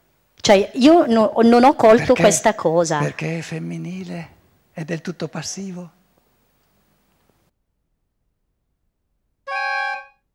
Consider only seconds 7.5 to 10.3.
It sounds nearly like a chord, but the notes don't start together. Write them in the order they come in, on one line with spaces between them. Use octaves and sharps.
C#5 G5 G#5